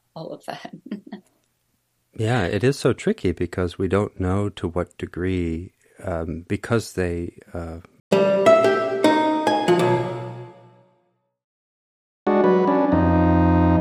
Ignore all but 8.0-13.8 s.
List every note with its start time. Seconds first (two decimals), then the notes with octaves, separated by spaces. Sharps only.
8.12 G3
8.46 E5
8.64 G4
9.04 D#4
9.47 G#5
9.68 F3
9.79 B1
12.27 G#3 D4 F#4
12.44 F#3 B4
12.68 C#4 D4
12.92 F2 D#4